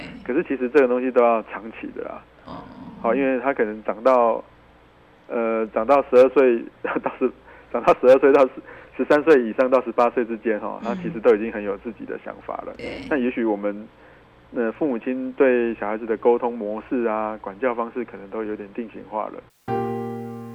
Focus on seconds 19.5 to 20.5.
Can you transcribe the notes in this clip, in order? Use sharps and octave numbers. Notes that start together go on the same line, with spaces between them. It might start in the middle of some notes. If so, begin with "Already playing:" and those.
A#2 A#3 G4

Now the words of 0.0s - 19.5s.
可是其实这个东西都要长期的啦。哦。好，因为他可能长到，呃，长到十二岁到十，长到十二岁到十。十三岁以上到十八岁之间，哈，他其实都已经很有自己的想法了。那也许我们，呃，父母亲对小孩子的沟通模式啊、管教方式，可能都有点定型化了。